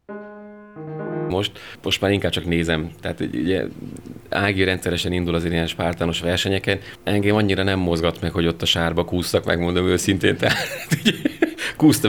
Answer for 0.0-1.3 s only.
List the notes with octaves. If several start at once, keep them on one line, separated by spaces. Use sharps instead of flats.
G#3
D#3
D#3
G#3
F3
D#3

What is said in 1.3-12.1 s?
most. Most már inkább csak nézem. Tehát ugye Ági rendszeresen indul az ilyen spártános versenyeken. Engem annyira nem mozgat meg, hogy ott a sárba kúsztak, megmondom őszintén. Tehát kúszta